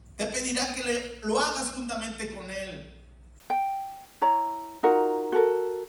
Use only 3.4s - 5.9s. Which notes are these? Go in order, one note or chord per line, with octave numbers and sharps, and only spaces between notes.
G5
E4 C#5 A#5
D#4 F4 F#4 A#4
F#4 A4 A#4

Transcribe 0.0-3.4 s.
Te pedirá que le, lo hagas juntamente con Él